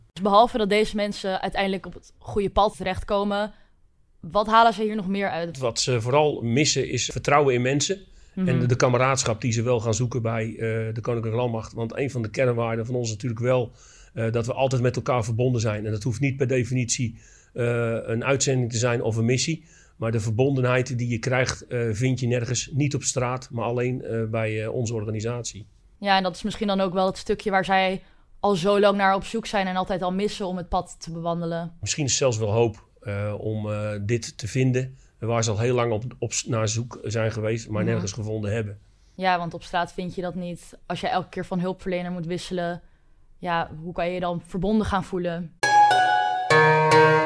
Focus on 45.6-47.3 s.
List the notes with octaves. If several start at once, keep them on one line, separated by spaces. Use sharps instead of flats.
G#5
F#5
D#3
D#3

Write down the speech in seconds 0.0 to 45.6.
Dus behalve dat deze mensen uiteindelijk op het goede pad terechtkomen, wat halen ze hier nog meer uit? Wat ze vooral missen is vertrouwen in mensen. En de, de kameraadschap die ze wel gaan zoeken bij eh, de Koninklijke Landmacht. Want een van de kernwaarden van ons is natuurlijk wel eh, dat we altijd met elkaar verbonden zijn. En dat hoeft niet per definitie een uitzending te zijn of een missie. Maar de verbondenheid die je krijgt, eh, vind je nergens. Niet op straat, maar alleen eh, bij eh, onze organisatie. Ja, en dat is misschien dan ook wel het stukje waar zij al zo lang naar op zoek zijn en altijd al missen om het pad te bewandelen. Misschien is zelfs wel hoop om dit te vinden. Waar ze al heel lang op, op naar zoek zijn geweest, maar nergens gevonden hebben. Ja, want op straat vind je dat niet. Als je elke keer van hulpverlener moet wisselen, ja, hoe kan je je dan verbonden gaan voelen?